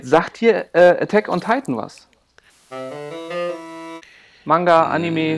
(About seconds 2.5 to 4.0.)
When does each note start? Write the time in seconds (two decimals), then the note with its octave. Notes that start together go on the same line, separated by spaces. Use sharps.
2.71 C3
2.91 D3
3.11 E3
3.30 F3
3.49 E3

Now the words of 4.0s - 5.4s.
Manga, Anime?